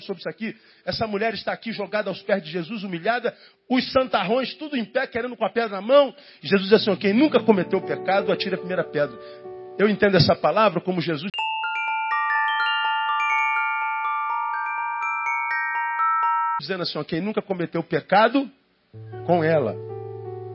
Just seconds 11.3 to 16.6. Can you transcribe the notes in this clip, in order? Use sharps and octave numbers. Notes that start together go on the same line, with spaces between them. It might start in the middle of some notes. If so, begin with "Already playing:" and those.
F7
A5 E7
F6
D7
A5
D6 A#6
A6
A5
G7
F6
F7
A5
D6
D7
A5 C#7
D7
F6
A5
D6
A#5
G6
D7
A#5
E6 D7
A#5 C#7
G6 A#6
A#5
E6
A#5